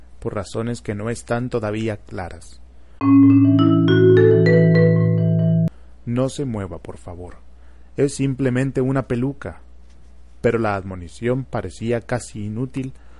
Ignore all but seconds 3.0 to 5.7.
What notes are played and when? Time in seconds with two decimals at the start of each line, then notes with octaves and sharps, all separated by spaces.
3.01 A2 C#4
3.23 A2
3.30 D4
3.45 E3
3.59 E4
3.66 E3
3.88 A2 F#4
4.10 A2
4.17 A4
4.31 E3
4.46 B4
4.53 E3
4.75 A2 B4
4.96 A2
5.18 E3
5.39 E3